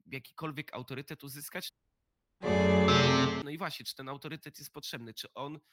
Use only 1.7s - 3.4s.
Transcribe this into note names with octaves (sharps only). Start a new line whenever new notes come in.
F#2 F#3 A3 G#4 D5
C3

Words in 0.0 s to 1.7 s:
jakikolwiek autorytet uzyskać.